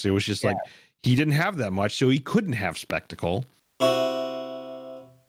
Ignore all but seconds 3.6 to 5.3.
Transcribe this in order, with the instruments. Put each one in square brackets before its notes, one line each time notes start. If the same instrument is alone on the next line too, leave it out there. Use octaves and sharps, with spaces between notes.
[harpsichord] C3 E4 F#4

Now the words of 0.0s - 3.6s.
It was just yeah. like he didn't have that much, so he couldn't have spectacle,